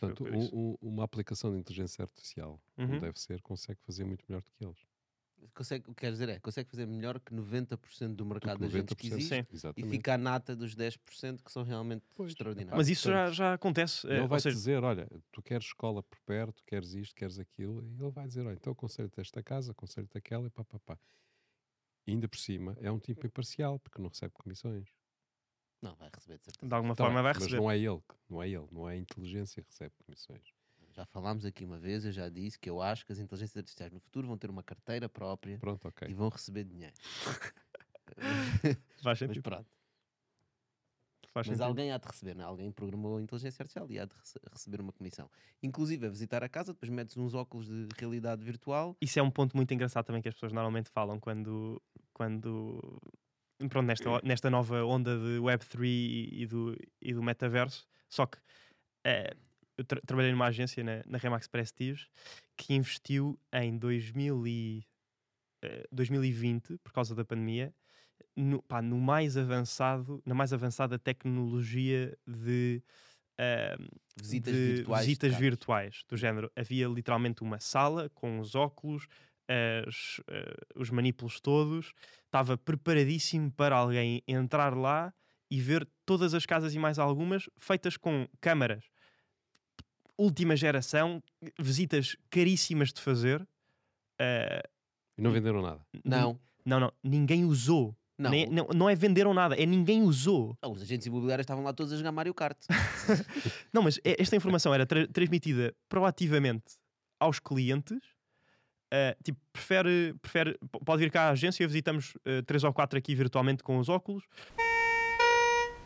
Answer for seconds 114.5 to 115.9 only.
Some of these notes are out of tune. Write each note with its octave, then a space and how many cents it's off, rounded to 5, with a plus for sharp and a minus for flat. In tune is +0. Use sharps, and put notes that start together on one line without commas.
A#4 -20
A#4 +35